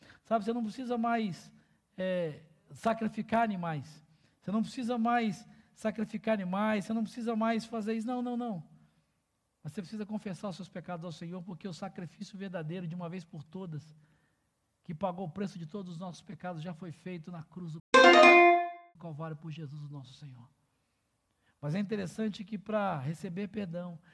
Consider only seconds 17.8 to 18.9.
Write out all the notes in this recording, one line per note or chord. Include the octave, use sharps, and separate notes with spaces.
C5
F4
D#5
F4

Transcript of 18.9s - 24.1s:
Calvário por Jesus, o nosso Senhor. Mas é interessante que para receber perdão,